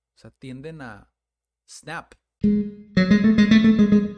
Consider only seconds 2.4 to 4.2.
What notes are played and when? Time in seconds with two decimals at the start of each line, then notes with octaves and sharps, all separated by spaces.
2.44 G#3
2.97 F#3
3.11 G#3
3.24 A3
3.38 G#3
3.51 A3
3.64 A3
3.79 G#3
3.92 G#3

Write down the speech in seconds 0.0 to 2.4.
O sea, tienden a snap,